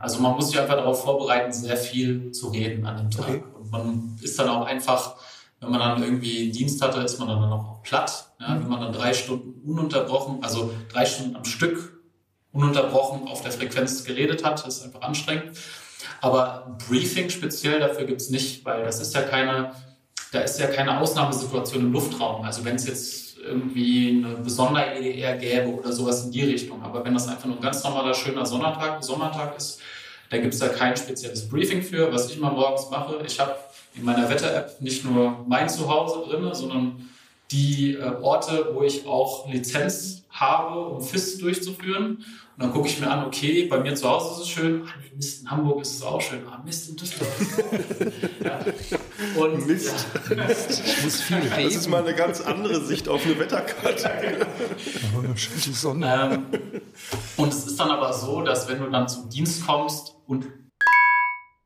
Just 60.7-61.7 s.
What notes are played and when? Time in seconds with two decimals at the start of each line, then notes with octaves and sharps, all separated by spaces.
60.81 G#6
60.87 B5
60.93 C#7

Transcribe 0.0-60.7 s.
Also man muss sich einfach darauf vorbereiten, sehr viel zu reden an dem Tag. Okay. Und man ist dann auch einfach, wenn man dann irgendwie Dienst hatte, ist man dann auch platt. Ja, wenn man dann drei Stunden ununterbrochen, also drei Stunden am Stück ununterbrochen auf der Frequenz geredet hat, ist einfach anstrengend. Aber ein Briefing speziell dafür gibt's nicht, weil das ist ja keine, da ist ja keine Ausnahmesituation im Luftraum. Also wenn es jetzt irgendwie eine besondere EDR gäbe oder sowas in die Richtung. Aber wenn das einfach nur ein ganz normaler, schöner Sommertag, Sommertag ist, dann gibt's da kein spezielles Briefing für. Was ich mal morgens mache, ich habe in meiner Wetter-App nicht nur mein Zuhause drinne, sondern die äh, Orte, wo ich auch Lizenz habe, um FIS durchzuführen. Und dann gucke ich mir an, okay, bei mir zu Hause ist es schön, ah, nee, Mist, in Hamburg ist es auch schön, ah, Mist, in Düsseldorf. ja. Und, Mist. Ja, Ich muss viel Das ist mal eine ganz andere Sicht auf eine Wetterkarte. Schön die Sonne. Ähm, und es ist dann aber so, dass wenn du dann zum Dienst kommst und,